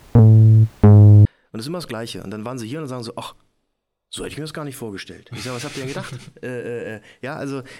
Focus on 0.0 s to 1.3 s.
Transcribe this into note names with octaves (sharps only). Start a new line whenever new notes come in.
A#2
A2
G#2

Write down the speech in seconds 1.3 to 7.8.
und es ist immer das Gleiche und dann waren sie hier und dann sagen so, ach, So hätte ich mir das gar nicht vorgestellt. Ich sage, was habt ihr denn gedacht? äh, äh, äh, ja, also,